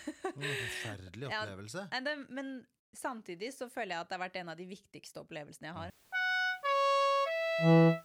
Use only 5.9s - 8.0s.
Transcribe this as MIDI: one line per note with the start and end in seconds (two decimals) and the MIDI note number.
6.14 6.53 78
6.65 7.24 73
7.26 7.97 76
7.61 7.88 52